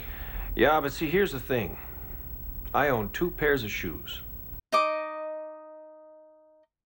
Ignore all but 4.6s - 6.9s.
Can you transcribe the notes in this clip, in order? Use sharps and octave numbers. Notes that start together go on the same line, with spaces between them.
D#4 D#5 D6